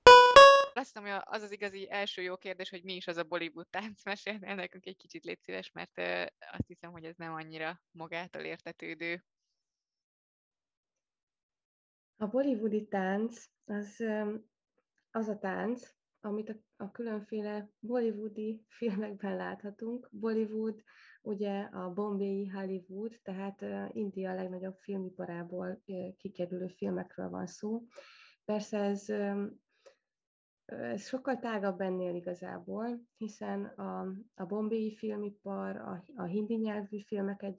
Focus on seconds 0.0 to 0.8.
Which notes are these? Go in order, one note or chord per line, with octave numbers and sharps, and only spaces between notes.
B4
C#5